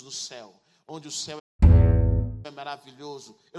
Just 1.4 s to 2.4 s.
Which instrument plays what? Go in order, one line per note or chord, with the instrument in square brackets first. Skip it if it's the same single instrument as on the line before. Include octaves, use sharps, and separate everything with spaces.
[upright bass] G#1 E2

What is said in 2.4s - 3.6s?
é maravilhoso. Eu